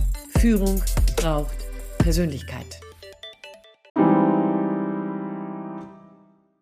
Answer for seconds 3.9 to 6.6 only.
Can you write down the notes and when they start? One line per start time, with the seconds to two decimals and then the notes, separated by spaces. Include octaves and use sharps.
3.96 E3 G3 G#3 C4 D#4 E4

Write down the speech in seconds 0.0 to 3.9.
Führung braucht Persönlichkeit.